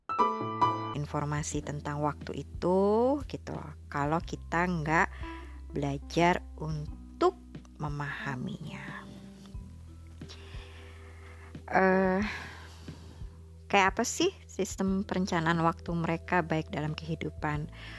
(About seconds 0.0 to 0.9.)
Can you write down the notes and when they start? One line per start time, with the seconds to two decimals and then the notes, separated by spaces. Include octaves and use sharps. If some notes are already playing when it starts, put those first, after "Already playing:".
0.09 E6
0.19 A3 B5 D6
0.41 A2
0.61 A2 B5 D6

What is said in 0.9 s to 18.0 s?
informasi tentang waktu itu gitu Kalau kita nggak belajar untuk memahaminya. Uh, kayak apa sih sistem perencanaan waktu mereka baik dalam kehidupan